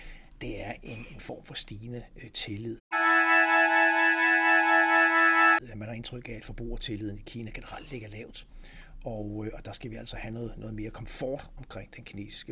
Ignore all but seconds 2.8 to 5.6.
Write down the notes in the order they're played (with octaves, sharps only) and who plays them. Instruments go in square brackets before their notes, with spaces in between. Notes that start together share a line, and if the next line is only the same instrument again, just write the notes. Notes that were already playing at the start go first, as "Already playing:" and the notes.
[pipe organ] E4 E5 F#5 G#5 A5 E6